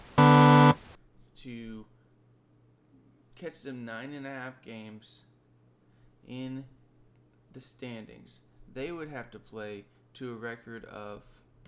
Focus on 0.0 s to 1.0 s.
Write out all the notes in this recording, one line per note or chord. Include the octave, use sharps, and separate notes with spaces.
D3 B3